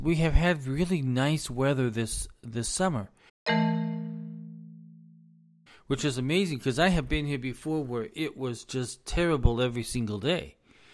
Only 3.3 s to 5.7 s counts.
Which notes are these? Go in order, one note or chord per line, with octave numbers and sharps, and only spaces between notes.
E3 A3 A#4 D#5